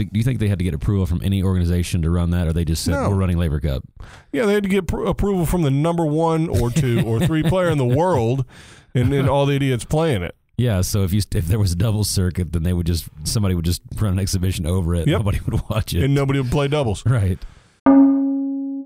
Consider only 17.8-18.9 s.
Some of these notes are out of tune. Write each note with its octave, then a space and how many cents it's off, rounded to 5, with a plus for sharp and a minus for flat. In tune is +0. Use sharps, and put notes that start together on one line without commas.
C#4 -20